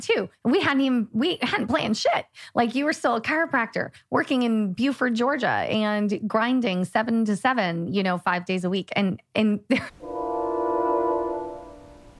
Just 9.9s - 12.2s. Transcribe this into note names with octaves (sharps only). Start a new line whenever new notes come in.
D4 E4 F4 A#4 B4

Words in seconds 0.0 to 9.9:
too. We hadn't even we hadn't planned shit. Like you were still a chiropractor working in Buford, Georgia, and grinding seven to seven, you know, five days a week, and and they're